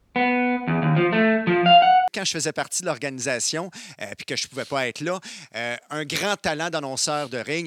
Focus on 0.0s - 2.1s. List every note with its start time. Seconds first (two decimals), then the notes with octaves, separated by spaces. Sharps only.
0.16 B3
0.68 E2
0.82 D#2
0.96 F3
1.13 A3
1.47 F3
1.66 F5
1.82 F#5